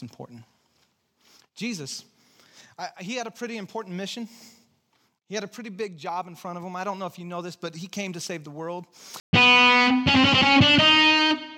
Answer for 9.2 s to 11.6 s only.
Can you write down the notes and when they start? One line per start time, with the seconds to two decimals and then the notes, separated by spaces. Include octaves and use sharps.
9.35 B3
10.07 C#4
10.15 C4
10.24 C#4
10.34 C4
10.42 C#4
10.61 D4
10.79 D#4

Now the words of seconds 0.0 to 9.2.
important. Jesus, I, he had a pretty important mission. He had a pretty big job in front of him. I don't know if you know this, but he came to save the world,